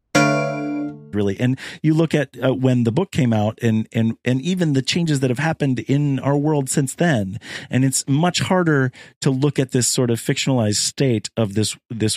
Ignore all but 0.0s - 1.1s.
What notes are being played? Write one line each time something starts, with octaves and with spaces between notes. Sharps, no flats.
D3 A3 B4 C#5 F5 D7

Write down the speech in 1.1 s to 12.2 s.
really. And you look at uh, when the book came out, and and and even the changes that have happened in our world since then. And it's much harder to look at this sort of fictionalized state of this this